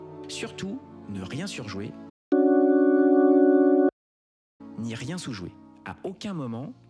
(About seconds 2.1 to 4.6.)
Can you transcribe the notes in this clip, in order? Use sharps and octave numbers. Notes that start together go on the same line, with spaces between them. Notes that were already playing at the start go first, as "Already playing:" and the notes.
C#4 D4 F#4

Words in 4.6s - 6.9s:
ni rien sous-jouer, à aucun moment,